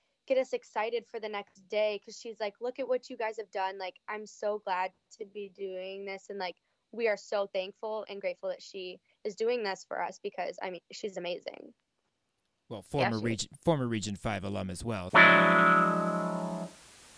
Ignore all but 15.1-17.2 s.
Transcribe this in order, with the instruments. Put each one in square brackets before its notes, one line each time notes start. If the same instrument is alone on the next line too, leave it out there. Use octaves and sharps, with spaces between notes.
[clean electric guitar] F3 F#3 G#3 D4 E4